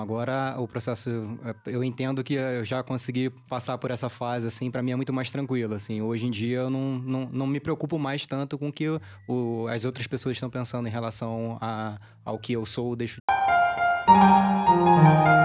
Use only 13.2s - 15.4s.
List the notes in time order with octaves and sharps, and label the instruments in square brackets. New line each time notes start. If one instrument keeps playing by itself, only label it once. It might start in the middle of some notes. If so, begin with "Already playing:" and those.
[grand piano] G5
F5
F5
[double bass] G3 [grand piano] A#5
[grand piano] G#5
G5
G#5
[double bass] F3 [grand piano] A#5
[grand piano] G#5
[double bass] D#3
[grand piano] G5
F5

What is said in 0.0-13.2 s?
Agora o processo. é, Eu entendo que eu já consegui passar por essa fase, assim, pra mim é muito mais tranquilo, assim. Hoje em dia eu não, não, não me preocupo mais tanto com o que o- as outras pessoas estão pensando em relação a, ao que eu sou ou deixo